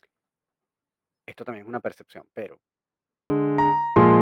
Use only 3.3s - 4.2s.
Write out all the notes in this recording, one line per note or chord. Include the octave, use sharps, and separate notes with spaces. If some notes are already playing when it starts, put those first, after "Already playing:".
Already playing: D3 G#3
A#5
A#2 F3 G#3 C6